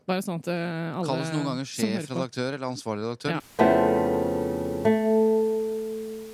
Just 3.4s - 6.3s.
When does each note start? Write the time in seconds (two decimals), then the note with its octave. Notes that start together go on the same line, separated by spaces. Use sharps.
3.59 F2 C#3 A3 B3 E4 C5
4.85 A3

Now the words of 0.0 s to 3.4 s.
Bare sånn at eh, alle Kalles noen ganger sjefredaktør eller ansvarlig redaktør, Ja.